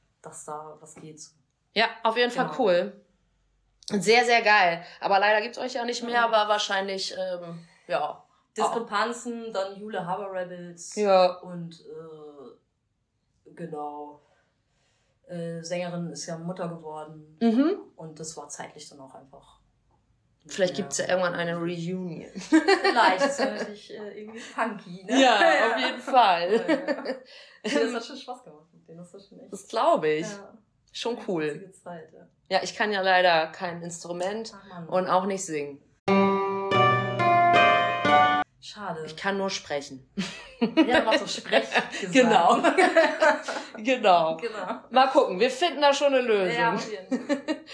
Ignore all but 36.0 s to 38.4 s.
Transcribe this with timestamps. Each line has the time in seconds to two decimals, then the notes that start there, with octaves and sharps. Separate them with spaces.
36.08 G3
36.71 B2 D5
37.19 F4
37.53 C5 D5 D#5
38.05 D4 F#5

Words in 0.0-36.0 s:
dass da was geht. Ja, auf jeden Fall Genau. cool. Sehr, sehr geil. Aber leider gibt's euch ja nicht mehr, Mhm. aber wahrscheinlich, ähm, ja. Diskrepanzen, dann Jule Haber Rebels Ja. und äh, genau. Äh, Sängerin ist ja Mutter geworden Mhm. und das war zeitlich dann auch einfach. Vielleicht gibt's ja irgendwann eine Reunion. Vielleicht, das wäre natürlich äh, irgendwie funky, ne? Ja, auf jeden Fall. Ja. Das hat schon Spaß gemacht mit denen, das war schon echt. Das glaube ich. ja, Schon cool. Zeit, ja. Ja, ich kann ja leider kein Instrument Ach und auch nicht singen.